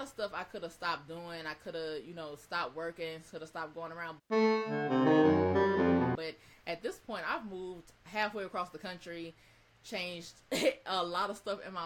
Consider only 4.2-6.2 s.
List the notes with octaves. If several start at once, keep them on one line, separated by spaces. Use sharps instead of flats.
A3
D3
C3
D#3
F#2
G3
F2
B2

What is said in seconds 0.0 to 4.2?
of stuff I could have stopped doing. I could have, you know, stopped working, could have stopped going around.